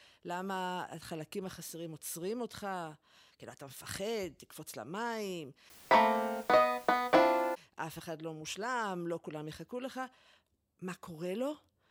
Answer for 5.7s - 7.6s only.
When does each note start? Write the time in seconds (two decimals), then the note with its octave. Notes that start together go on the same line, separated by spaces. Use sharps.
5.91 A3 A#3 C4 A#5 B5
6.50 B3 D#5
6.88 B3
7.13 C4 D4 E4 F4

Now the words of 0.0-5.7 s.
למה החלקים החסרים עוצרים אותך? כאילו, אתה מפחד, תקפוץ למים,